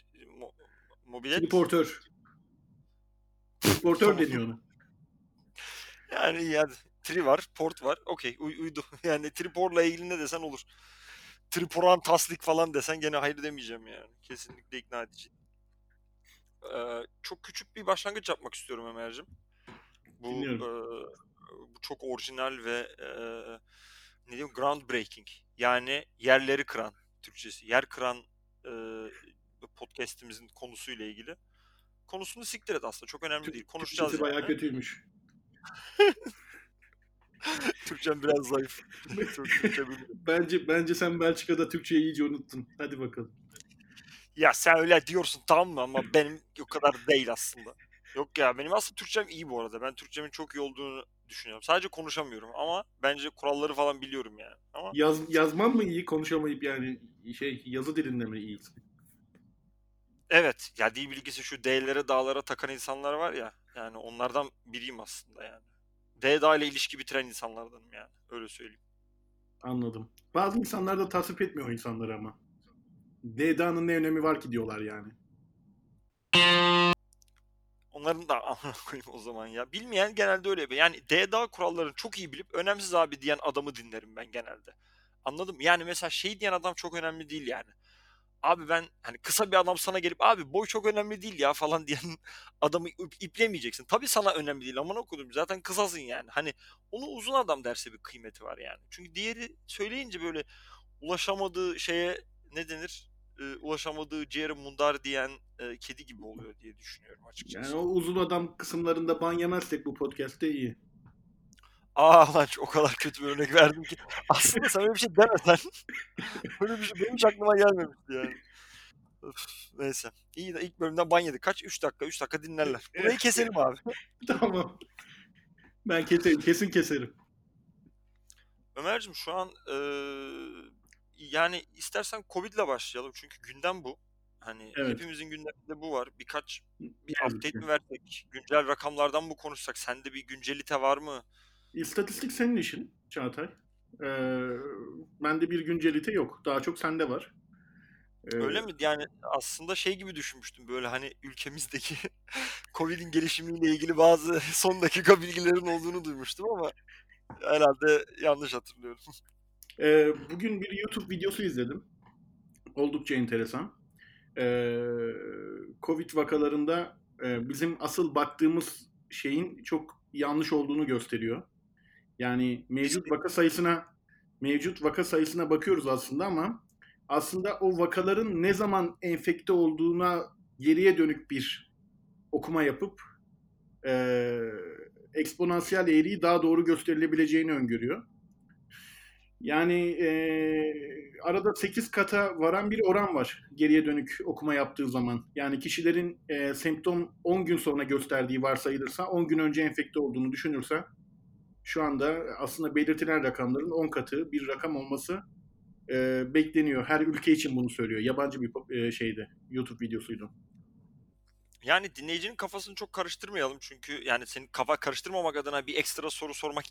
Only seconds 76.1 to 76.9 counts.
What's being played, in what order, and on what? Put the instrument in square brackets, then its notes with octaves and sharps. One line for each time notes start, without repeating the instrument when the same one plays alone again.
[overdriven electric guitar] F3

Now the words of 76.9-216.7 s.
Onların da amına koyayım o zaman ya. Bilmeyen genelde öyle. Yani DDA kurallarını çok iyi bilip önemsiz abi diyen adamı dinlerim ben genelde. Anladım. Yani mesela şey diyen adam çok önemli değil yani. Abi ben hani kısa bir adam sana gelip abi boy çok önemli değil ya falan diyen adamı ip- iplemeyeceksin. Tabii sana önemli değil ama okudum. Zaten kısasın yani. Hani onu uzun adam derse bir kıymeti var yani. Çünkü diğeri söyleyince böyle ulaşamadığı şeye ne denir? Ee, ulaşamadığı ciğeri mundar diyen e, kedi gibi oluyor diye düşünüyorum açıkçası. Yani o uzun adam kısımlarında ban yemezsek bu podcast'te iyi. Aa lan o kadar kötü bir örnek verdim ki. Aslında öyle bir şey demesen. öyle bir şey benim hiç aklıma gelmemişti yani. Öf, neyse. İyi de ilk bölümden ban yedik. Kaç? 3 dakika. 3 dakika dinlerler. Burayı keselim abi. tamam. Ben keserim, kesin keserim. Ömer'cim şu an eee, yani istersen Covid'le başlayalım. Çünkü gündem bu. Hani Evet. hepimizin gündeminde bu var. Birkaç bir update mi versek? Güncel rakamlardan mı konuşsak? Sende bir güncelite var mı? İstatistik senin işin Çağatay. Ee, bende bir güncelite yok. Daha çok sende var. Ee, Öyle mi? Yani aslında şey gibi düşünmüştüm böyle hani ülkemizdeki Covid'in gelişimiyle ilgili bazı son dakika bilgilerin olduğunu duymuştum ama herhalde yanlış hatırlıyorum. Ee, bugün bir YouTube videosu izledim. Oldukça enteresan. Ee, Covid vakalarında e, bizim asıl baktığımız şeyin çok yanlış olduğunu gösteriyor. Yani mevcut vaka sayısına mevcut vaka sayısına bakıyoruz aslında ama aslında o vakaların ne zaman enfekte olduğuna geriye dönük bir okuma yapıp e, eksponansiyel eğriyi daha doğru gösterilebileceğini öngörüyor. Yani e, arada 8 kata varan bir oran var geriye dönük okuma yaptığı zaman. Yani kişilerin e, semptom 10 gün sonra gösterdiği varsayılırsa 10 gün önce enfekte olduğunu düşünürse şu anda aslında belirtilen rakamların 10 katı bir rakam olması e, bekleniyor. Her ülke için bunu söylüyor. Yabancı bir e, şeydi. YouTube videosuydu. Yani dinleyicinin kafasını çok karıştırmayalım çünkü yani senin kafa karıştırmamak adına bir ekstra soru sormak